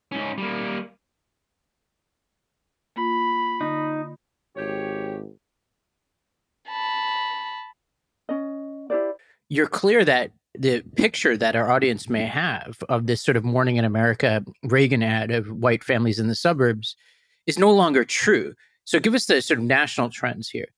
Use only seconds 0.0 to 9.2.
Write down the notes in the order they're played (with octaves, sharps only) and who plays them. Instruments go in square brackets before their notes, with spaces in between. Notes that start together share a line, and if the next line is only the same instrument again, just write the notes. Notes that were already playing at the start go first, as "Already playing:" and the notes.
[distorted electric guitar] G#2 C#4
G3 A#3
[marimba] A#3 F4 [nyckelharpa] B5
[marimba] D3 [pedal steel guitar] D#4
[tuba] G#1 [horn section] G4 C#5
[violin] A5 B5
[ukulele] C#4 D#5
E4 G4 C5 D5